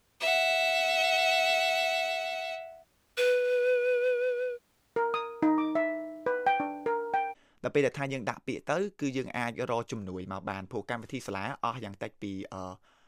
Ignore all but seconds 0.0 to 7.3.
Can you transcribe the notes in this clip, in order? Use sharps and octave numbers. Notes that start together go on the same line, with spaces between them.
E5 F#5
B4
A#4
D#6
D#4
D6
E5
B4
G5
D4
A#4
G5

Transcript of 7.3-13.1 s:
ដល់ពេលដែលថាយើងដាក់ពាក្យទៅគឺយើងអាចរកជំនួយមកបានព្រោះកម្មវិធីសាលាអស់យ៉ាងតិចពីអឺ